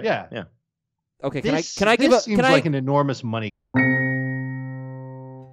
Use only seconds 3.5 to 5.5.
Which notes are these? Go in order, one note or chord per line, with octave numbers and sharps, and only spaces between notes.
C3 A#6 C#7